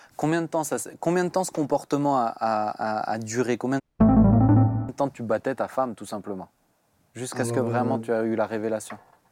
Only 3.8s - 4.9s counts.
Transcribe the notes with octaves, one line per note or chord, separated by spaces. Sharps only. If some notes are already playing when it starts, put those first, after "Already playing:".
A1 A3
C4
A1 A3
G3
A2 A#3
C4
A2 D4
C4